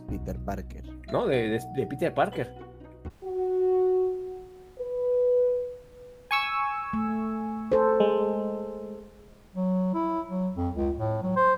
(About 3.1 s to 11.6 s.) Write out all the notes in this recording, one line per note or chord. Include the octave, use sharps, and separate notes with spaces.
F#4
B4
G#5 C#6 E6
A3
A4 C5
G#3
F#3
E4
F#3
F2
C#2
A2
F#3
C5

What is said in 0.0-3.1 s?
Peter Parker. No, de, de- de Peter Parker.